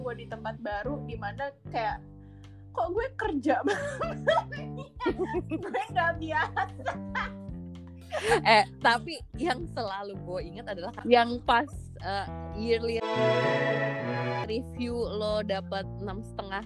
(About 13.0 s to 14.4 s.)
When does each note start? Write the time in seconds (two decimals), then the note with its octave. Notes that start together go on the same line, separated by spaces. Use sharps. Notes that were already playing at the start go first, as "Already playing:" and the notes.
Already playing: A3 E4 B4 E5
13.14 B2
13.43 C#3
14.03 B2 E4 B4 D5 G#5